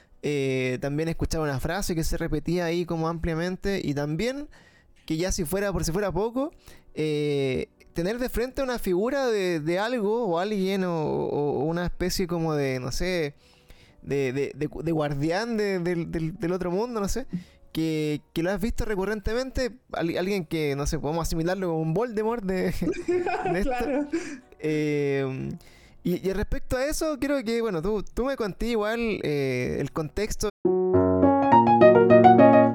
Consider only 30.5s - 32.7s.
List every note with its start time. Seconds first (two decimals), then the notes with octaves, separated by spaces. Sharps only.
30.65 F#3
30.94 F#2
31.22 C#4
31.42 G#5
31.51 A#2 A#5
31.67 G#5
31.81 F#3 D#5
31.95 A#4
32.09 A#2 D#5
32.24 F#5
32.38 C#4 D#5
32.53 D#5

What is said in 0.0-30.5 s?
Eh, también escuchar una frase que se repetía ahí como ampliamente y también que ya si fuera por si fuera poco eh, tener de frente una figura de, algo o alguien o, una especie como de, no sé, de, de, guardián del, otro mundo, no sé, que, lo has visto recurrentemente, alguien que, no sé, podemos asimilarlo como un Voldemort de, claro. Eh, y, respecto a eso, creo que, bueno, tú, tú me conté igual eh, el contexto